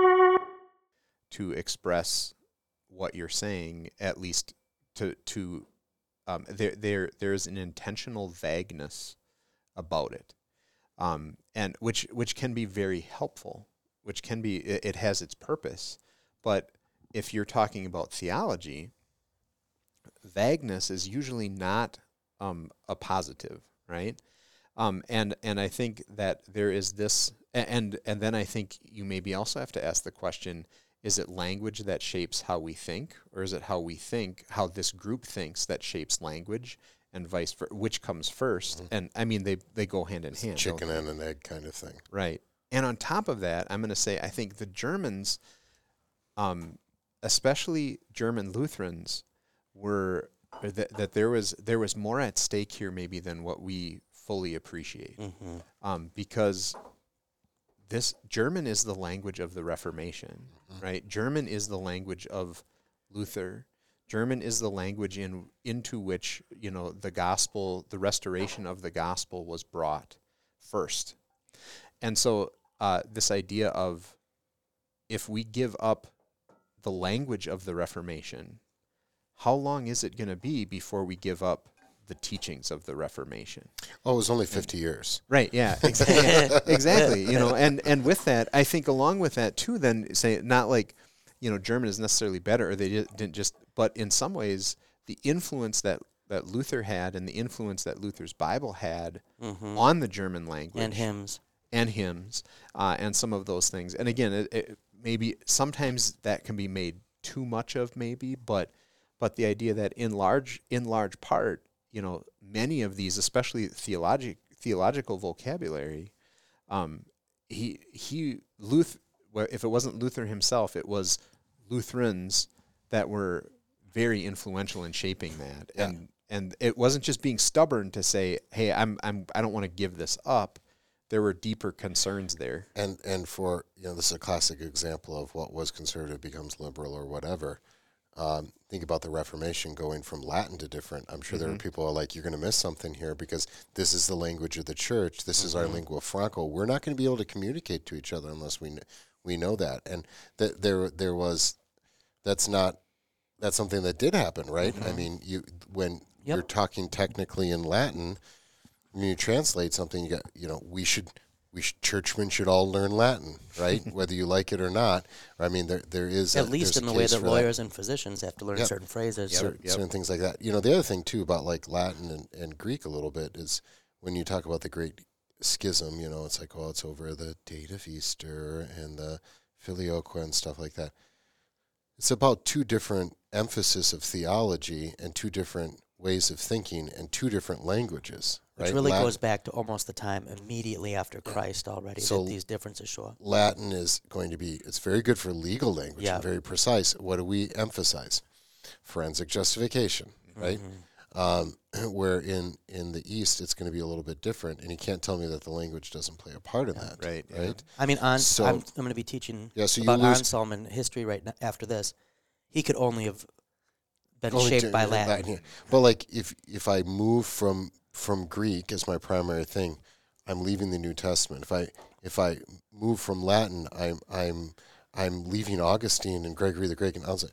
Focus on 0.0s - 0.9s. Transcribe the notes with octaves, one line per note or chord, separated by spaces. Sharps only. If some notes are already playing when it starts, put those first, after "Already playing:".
Already playing: F#4